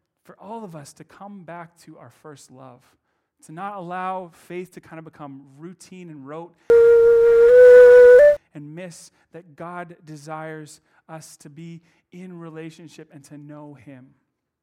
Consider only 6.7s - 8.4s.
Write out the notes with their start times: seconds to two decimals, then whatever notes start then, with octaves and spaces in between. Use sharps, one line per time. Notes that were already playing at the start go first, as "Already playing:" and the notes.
Already playing: A#4
7.49 B4
8.19 D5